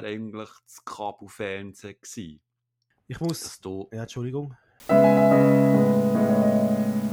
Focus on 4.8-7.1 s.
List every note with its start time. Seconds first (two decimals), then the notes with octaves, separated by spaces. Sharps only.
4.89 C#3 G#3 B3 E5
5.04 G#5
5.17 E5
5.31 C#3 G#3 B3 D#5
5.73 A2 G#3 B3
6.15 A2 G#3 B3 D#5
6.29 C#5
6.42 D#5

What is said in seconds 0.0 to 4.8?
eigentlich das Kabelfernsehen gewesen. Ich muss... Du, ja, Entschuldigung.